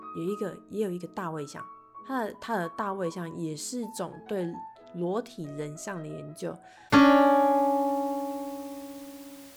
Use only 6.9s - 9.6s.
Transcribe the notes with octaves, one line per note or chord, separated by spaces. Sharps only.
C#4 D4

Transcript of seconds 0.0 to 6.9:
有一个，也有一个大卫像，他的他的大卫像也是一种对裸体人像的研究。